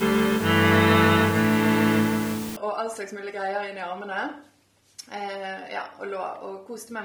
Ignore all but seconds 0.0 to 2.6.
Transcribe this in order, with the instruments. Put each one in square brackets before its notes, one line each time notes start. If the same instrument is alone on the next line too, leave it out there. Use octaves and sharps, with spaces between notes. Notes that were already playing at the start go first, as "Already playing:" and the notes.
Already playing: [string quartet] D2 D3 G3
G2 E3 A3
A2 E3 A3 D4